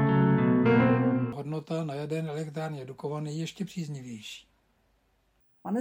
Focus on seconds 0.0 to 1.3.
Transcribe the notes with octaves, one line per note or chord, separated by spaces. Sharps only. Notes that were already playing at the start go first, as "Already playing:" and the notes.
Already playing: C#3 A3
F#3
B2
B2 A#3
C4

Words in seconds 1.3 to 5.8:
hodnota na jaderné elektrárně Dukovany ještě příznivější. Pane